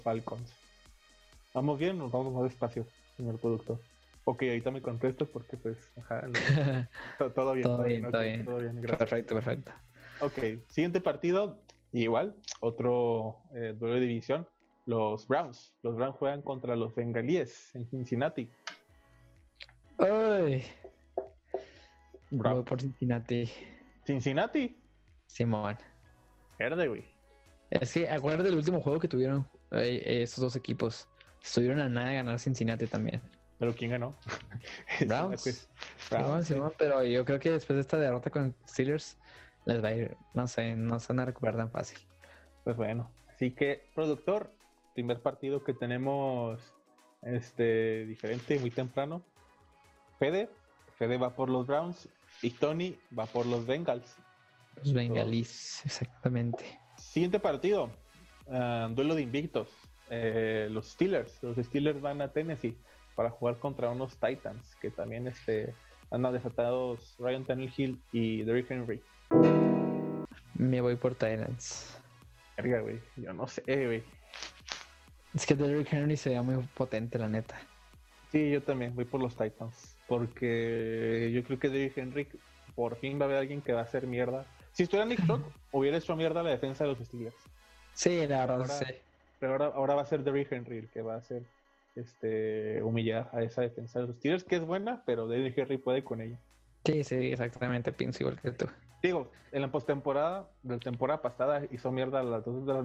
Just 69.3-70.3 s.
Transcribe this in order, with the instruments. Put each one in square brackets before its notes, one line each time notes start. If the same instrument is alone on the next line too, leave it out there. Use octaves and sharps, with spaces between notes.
[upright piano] D#3 G3 B3 E4